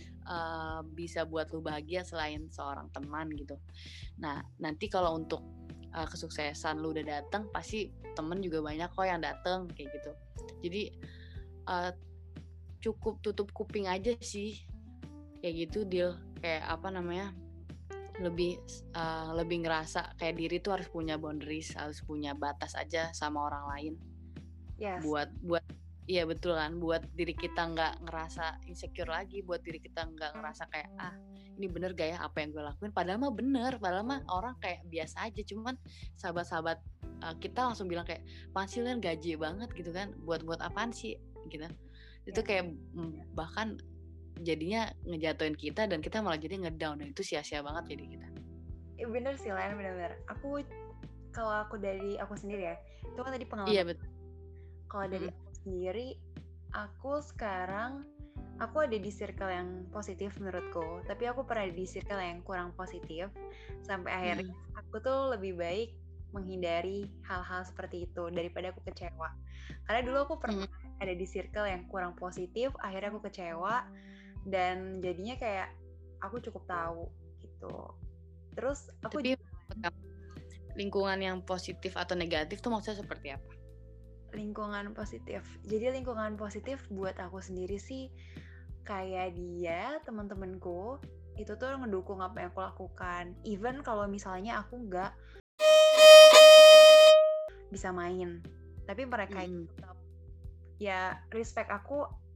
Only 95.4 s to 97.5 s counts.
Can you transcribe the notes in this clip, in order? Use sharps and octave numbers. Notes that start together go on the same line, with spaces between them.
D#5
D#5
D#5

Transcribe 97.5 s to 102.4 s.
bisa main tapi mereka hmm. tetap ya respect aku